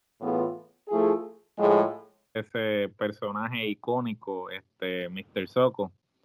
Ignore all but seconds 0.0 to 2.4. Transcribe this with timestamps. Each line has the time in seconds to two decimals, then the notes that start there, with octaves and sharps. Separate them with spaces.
0.20 A2 E3 B3 F4 G#4
0.88 F3 A3 E4 G#4
1.57 A2 F3 G#3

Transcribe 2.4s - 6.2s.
ese personaje icónico, este, Mr. Soko.